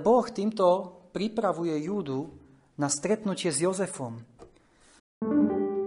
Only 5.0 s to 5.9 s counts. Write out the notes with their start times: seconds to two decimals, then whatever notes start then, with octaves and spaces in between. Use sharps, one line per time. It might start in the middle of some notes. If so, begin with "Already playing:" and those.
5.22 A3
5.31 D4
5.40 G#3
5.50 G4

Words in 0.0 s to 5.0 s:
Boh týmto pripravuje Júdu na stretnutie s Jozefom.